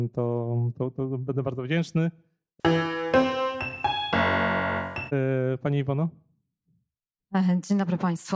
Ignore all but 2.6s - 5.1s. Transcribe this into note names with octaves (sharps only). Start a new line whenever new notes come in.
E3
C4
E7
G#5
F#1
E7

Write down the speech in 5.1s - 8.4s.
Pani Iwono? E, dzień dobry Państwu.